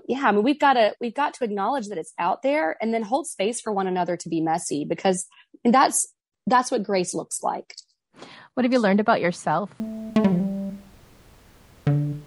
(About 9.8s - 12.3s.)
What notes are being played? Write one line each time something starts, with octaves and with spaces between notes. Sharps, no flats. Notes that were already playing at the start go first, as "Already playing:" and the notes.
Already playing: A3
A3
G3
F3
G3
D3